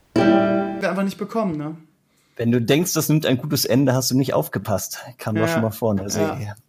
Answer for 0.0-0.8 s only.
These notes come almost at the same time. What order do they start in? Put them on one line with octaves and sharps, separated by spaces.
E4 G4 G3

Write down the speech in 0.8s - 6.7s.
wir einfach nicht bekommen, ne? Wenn du denkst, das nimmt ein gutes Ende, hast du nicht aufgepasst. Kam ja. doch schon mal vor in der Serie.